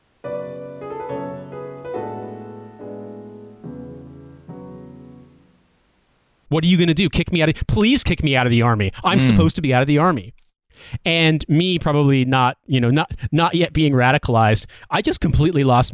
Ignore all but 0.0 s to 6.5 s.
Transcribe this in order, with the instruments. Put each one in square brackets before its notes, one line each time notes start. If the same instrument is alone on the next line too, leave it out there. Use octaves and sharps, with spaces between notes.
[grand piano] F#2 C#3 F#3 B3 F#4 [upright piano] B4 D5
[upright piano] G#4
A4
B4
[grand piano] F#2 C#3 F#3 B3 F#4 [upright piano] A4 C#5
[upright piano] G#4 B4
B4
[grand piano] A2 G#3 B3 D4 [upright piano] F#4 A4
[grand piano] A2 G#3 B3 D4
E2 C#3 F#3 B3
E2 C#3 F#3 B3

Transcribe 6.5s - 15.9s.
What are you going to do? Kick me out of, please kick me out of the army. I'm mm. supposed to be out of the army and me probably not you know not not yet being radicalized i just completely lost